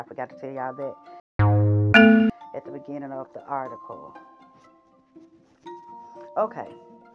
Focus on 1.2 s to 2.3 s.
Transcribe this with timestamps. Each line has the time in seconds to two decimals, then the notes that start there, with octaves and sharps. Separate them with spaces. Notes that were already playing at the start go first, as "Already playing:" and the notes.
1.39 G#2
1.94 A3 B3 A4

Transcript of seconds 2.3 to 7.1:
at the beginning of the article. Okay,